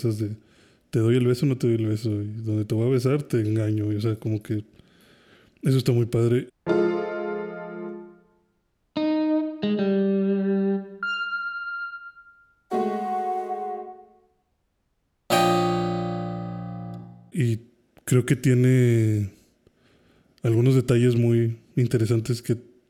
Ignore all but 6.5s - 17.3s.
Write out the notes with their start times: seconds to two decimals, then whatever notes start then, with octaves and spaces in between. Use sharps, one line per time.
6.66 F3 G#3 F4 A4
8.97 D#4
9.63 G#3
9.79 G3
11.03 F6
12.71 G#3 A3 F#4 F#5
15.30 A#1 A#2 C#5 D#5 G5